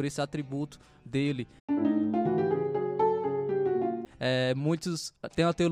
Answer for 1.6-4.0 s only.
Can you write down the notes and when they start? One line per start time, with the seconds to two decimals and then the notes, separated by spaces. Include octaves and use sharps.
1.69 D4
1.77 A2 E4
1.85 D#4
2.02 A2
2.14 F4
2.25 E3 F#4
2.38 G4
2.50 C#3 G#4
2.74 F#3 G#4
2.99 F#3 A4
3.24 C#3 G#4
3.48 G3 G4
3.66 F#4
3.73 A#2
3.82 F4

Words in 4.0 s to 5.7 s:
É, muitos tem uma